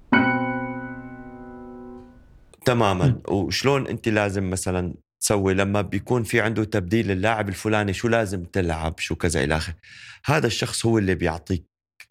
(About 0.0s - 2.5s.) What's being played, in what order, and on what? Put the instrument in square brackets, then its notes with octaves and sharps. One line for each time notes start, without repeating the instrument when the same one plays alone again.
[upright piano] B2 C4 C5 B5 F#6 C#7